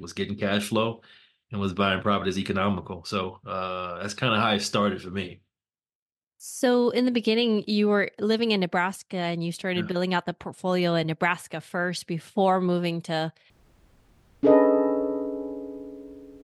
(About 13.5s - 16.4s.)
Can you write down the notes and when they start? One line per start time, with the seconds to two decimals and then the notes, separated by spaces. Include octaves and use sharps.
14.43 C#4 D4 G#4 A4 B4 D#5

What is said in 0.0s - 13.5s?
Was getting cash flow and was buying properties economical. So uh, that's kind of how it started for me. So, in the beginning, you were living in Nebraska and you started yeah. building out the portfolio in Nebraska first before moving to